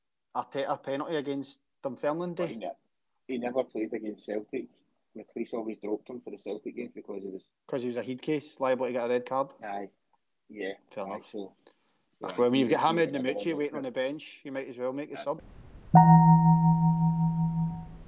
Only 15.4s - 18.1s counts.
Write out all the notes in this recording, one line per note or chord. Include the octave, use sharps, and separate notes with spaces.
E3 F#5 A#5